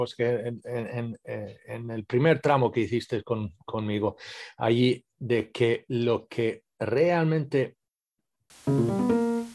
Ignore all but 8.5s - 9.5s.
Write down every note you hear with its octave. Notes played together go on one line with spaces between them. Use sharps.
C#3
A#2
G3
B3
A#3